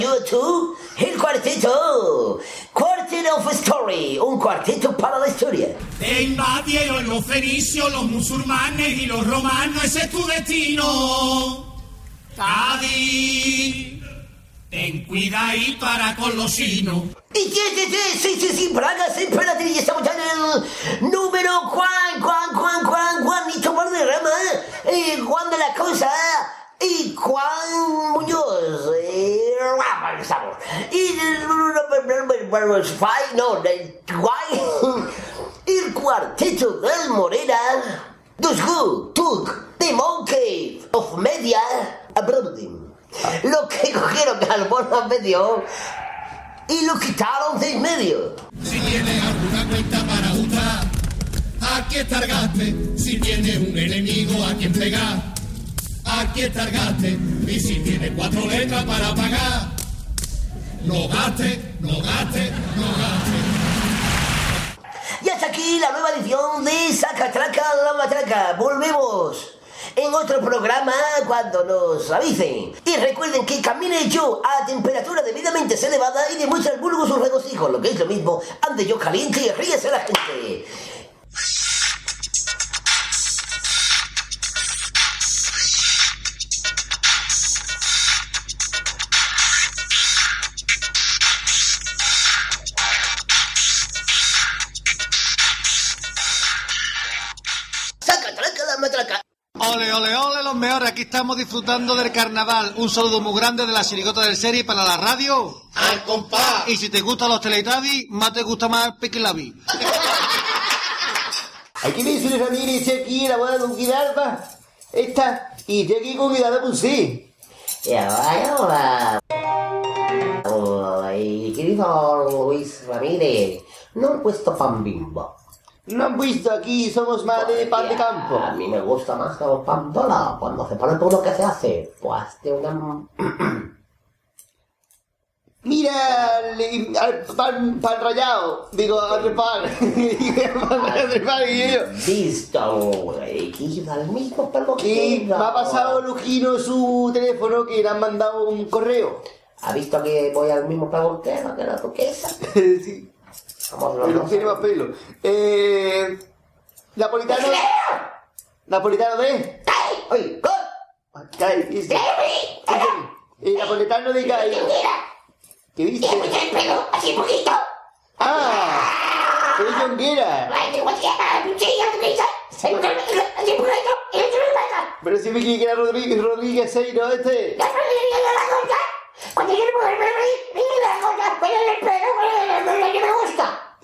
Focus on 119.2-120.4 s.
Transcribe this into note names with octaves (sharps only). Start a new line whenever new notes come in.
D#4
G4
A#5
G4
A#3
F#3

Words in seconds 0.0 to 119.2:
you two, el cuarteto. Quartet of Story, un cuarteto para la historia. Te invadieron los fenicios, los musulmanes y los romanos, ese es tu destino. Cádiz, ten cuidado para con los chinos. Y sí, sí, sí, sí, sí, sí, Braga, sí, y estamos ya en el número Juan, Juan, Juan, Juan, Juanito Valderrama, eh, Juan de la Cosa y Juan Muñoz. Eh, estamos. Y no, el cuarteto del Morena, Dos Who took the Monkey of Media Abroading. Lo que cogieron Carbono medio y lo quitaron de en medio. Si tienes alguna cuenta para usar, aquí está el gaste. Si tienes un enemigo a quien pegar, aquí está el gaste. Y si tienes cuatro letras para pagar, no gaste, no gaste, no gaste. Y hasta aquí la nueva edición de Sacatraca la Matraca. Volvemos en otro programa cuando nos avisen. Y recuerden que camine yo a temperatura debidamente elevada y demuestra al vulgo su regocijo. Lo que es lo mismo, ande yo caliente y ríese la gente. Ole, ole, ole, los mejores. Aquí estamos disfrutando del carnaval. Un saludo muy grande de la sirigota del serie para la radio. ¡Al compás! Y si te gustan los Teletubbies, más te gusta más el Piquilabi. Aquí me dice una familia dice aquí la boda con Guidarba. Esta, y estoy aquí con Guidarba pues sí. Y ahora,